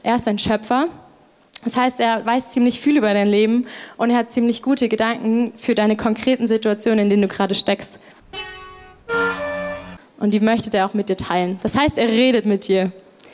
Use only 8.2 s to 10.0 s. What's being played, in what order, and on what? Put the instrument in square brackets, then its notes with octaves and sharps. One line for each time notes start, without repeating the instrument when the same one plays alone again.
[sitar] F#4 G#4
[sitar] F2 G#2 [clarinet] A#4
[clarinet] D5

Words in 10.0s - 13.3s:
Und die möchte er auch mit dir teilen. Das heißt, er redet mit dir.